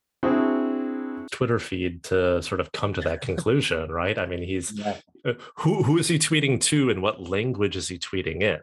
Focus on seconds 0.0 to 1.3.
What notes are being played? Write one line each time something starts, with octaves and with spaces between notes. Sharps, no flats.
C4 D4 E4 F#4 G#4